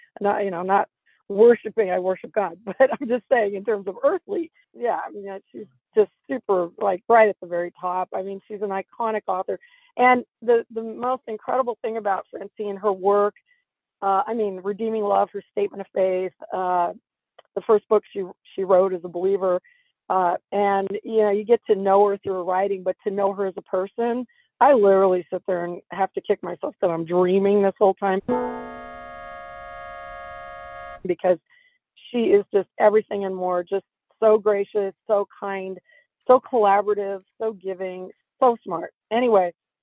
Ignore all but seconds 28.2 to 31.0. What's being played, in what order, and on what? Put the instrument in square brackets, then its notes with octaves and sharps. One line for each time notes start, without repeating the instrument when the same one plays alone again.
[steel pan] B3 A4 [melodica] C#5 D#5 F5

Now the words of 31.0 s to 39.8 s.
because she is just everything and more, just so gracious, so kind, so collaborative, so giving, so smart. Anyway,